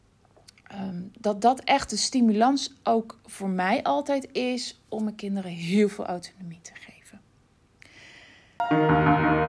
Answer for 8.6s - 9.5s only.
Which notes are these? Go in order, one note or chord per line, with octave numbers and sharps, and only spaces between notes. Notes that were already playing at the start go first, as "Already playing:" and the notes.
Already playing: F5 A#5
D#3
D#2
D#2
D#3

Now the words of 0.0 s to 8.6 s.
Ehm, dat dat echt de stimulans ook voor mij altijd is om mijn kinderen heel veel autonomie te geven.